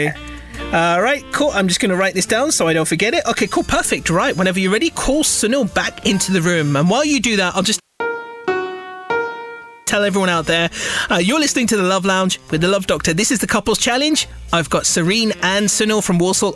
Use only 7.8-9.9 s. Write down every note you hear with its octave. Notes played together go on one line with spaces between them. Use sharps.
A#4
F#4
A#4